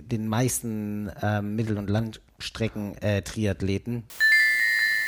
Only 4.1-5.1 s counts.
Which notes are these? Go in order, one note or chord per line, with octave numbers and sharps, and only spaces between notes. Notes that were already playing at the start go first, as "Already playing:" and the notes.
A6
C7
B6
A#6
A6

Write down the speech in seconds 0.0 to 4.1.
den meisten äh, Mittel- und Landstrecken-Triathleten.